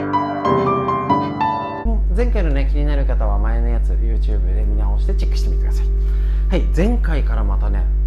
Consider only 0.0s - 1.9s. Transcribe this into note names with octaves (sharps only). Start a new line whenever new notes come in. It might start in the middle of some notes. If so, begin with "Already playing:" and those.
Already playing: G1 G2 D3
B5
F#1 E2 C3 G3 C6
D6
C6
A1 G2 D3 B5
A5